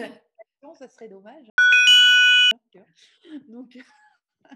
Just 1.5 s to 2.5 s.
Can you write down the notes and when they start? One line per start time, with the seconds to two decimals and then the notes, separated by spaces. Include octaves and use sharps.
1.58 F#6
1.72 D#7
1.87 F#7